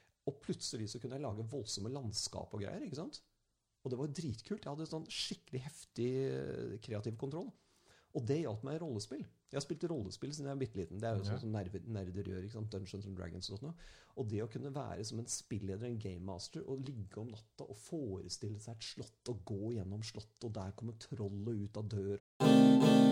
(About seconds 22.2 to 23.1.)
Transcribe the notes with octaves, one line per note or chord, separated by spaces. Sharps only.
C3 D#3 A3 D4
C3 D#3 A3 D4